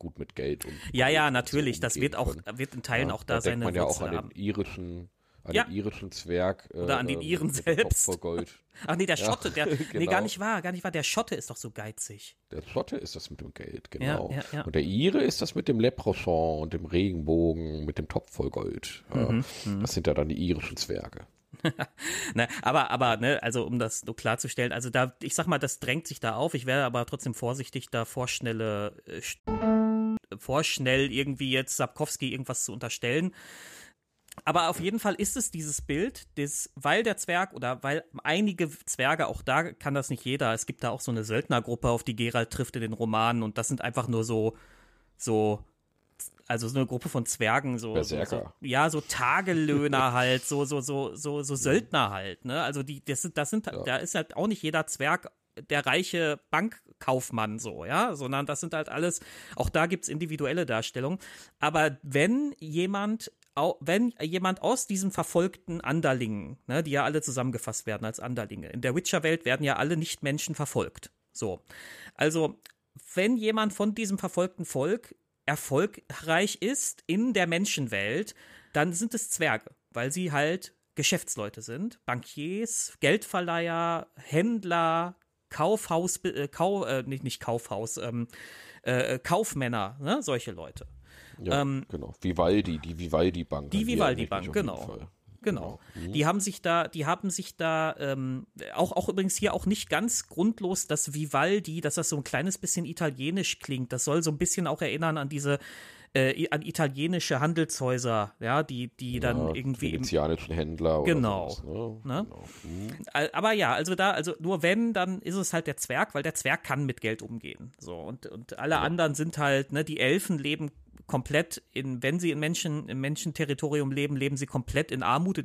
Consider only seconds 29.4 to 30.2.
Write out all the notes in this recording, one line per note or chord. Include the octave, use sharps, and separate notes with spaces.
A3 A4
G3
A3